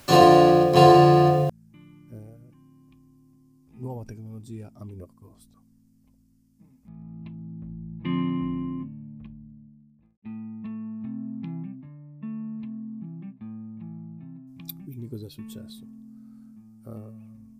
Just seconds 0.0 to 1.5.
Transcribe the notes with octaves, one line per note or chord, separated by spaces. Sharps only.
F2 D3 F3 D4
F2 D3 F3